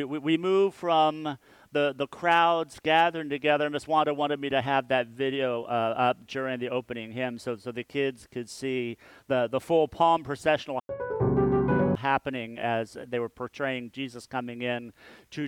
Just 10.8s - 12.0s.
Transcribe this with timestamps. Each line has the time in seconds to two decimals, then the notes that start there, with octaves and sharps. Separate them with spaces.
10.89 C#5
11.00 B4
11.10 A4
11.20 C#2 B2 F#3 G4
11.37 G4
11.52 G4
11.68 G1 G2 F#3 B4
11.79 C#5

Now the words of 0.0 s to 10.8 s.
we, we move from the, the crowds gathering together. Miss Wanda wanted me to have that video uh, up during the opening hymn so, so the kids could see the, the full palm processional